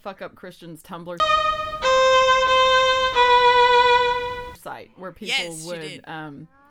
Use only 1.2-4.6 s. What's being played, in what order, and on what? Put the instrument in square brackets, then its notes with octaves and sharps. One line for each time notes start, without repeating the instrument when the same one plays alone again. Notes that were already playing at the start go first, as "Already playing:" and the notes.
Already playing: [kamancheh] D#5
C5
C5
B4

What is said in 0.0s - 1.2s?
fuck up Christians Tumblr